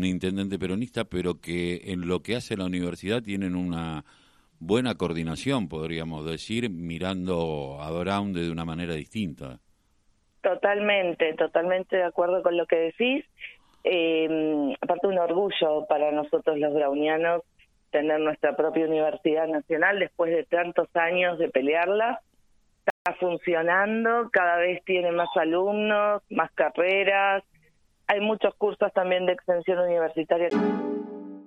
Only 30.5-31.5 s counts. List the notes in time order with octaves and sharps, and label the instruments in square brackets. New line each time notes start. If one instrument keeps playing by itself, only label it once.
[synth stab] G3 A3 B3 D4 G#4